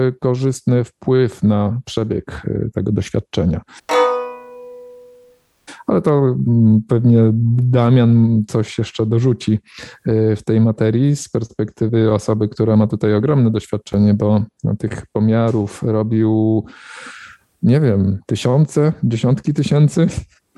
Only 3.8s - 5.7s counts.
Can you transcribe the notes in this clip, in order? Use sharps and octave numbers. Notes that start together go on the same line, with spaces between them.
D#3 B3 B4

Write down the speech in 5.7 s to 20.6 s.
Ale to pewnie Damian coś jeszcze dorzuci w tej materii z perspektywy osoby, która ma tutaj ogromne doświadczenie, bo tych pomiarów robił nie wiem, tysiące, dziesiątki tysięcy?